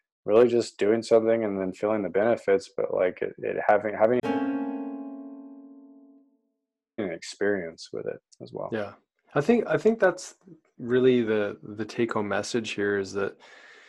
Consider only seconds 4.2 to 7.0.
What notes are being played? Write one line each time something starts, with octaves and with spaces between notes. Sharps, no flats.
A3 A#3 C4 C#4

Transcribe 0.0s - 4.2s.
really just doing something and then feeling the benefits, but like it, it having having